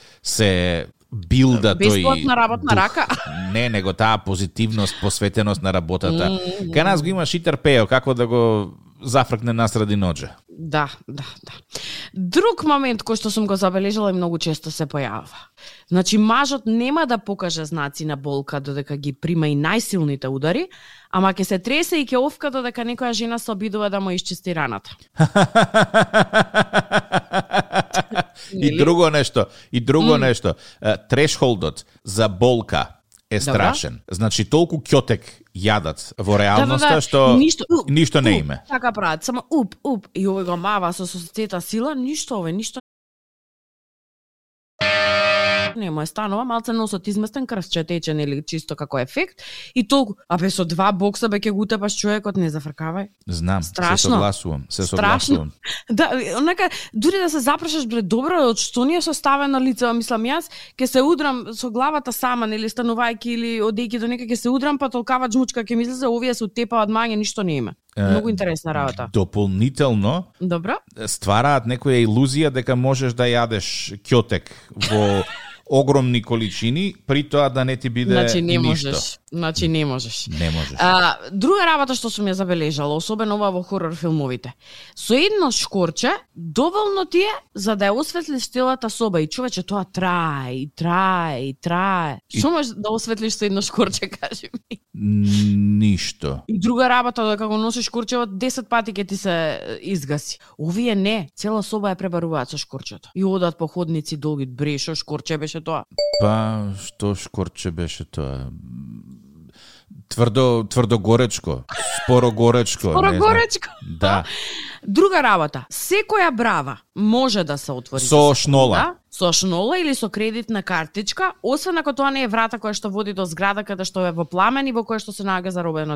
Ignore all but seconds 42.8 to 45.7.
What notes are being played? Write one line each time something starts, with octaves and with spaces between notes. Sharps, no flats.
G3 D4 D#5